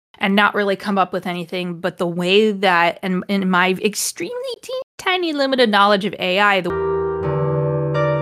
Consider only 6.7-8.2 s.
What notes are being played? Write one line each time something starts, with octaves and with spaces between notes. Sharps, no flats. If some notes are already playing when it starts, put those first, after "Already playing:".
Already playing: E2 E3 G4 A#4
E2 D3
A#4 D5